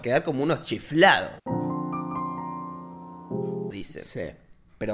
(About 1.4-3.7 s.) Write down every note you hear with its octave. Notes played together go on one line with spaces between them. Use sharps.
D3 F3 C4 A#5
C6
D6
D6
C6
A#5
C3 F3 G#3 C4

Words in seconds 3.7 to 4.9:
dicen. Sí. Pero